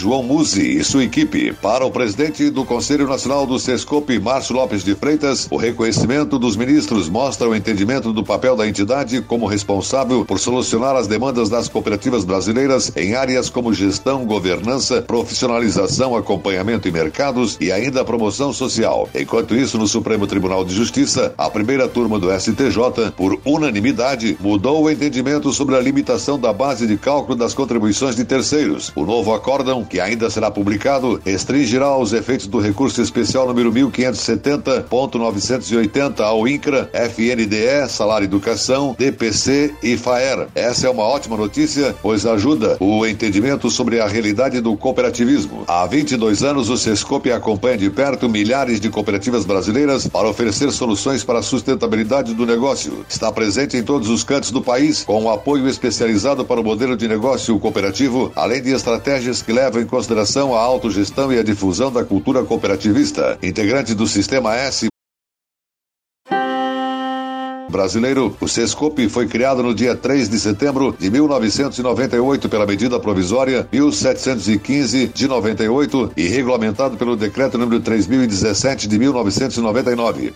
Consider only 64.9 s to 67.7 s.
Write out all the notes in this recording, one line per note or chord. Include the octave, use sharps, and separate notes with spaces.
C4 G4